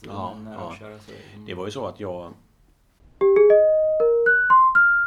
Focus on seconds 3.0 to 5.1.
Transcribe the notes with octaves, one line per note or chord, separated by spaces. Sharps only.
G4
G#4
D#5
A#4
F#6
C6
F6